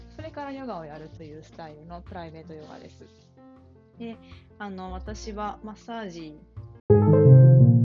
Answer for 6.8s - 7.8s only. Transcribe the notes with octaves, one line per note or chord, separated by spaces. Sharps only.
G#2 G#4
A4
D#3
C5
C3
F3
A#2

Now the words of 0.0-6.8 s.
それからヨガをやるというスタイルのプライベートヨガです。であの私はマッサージ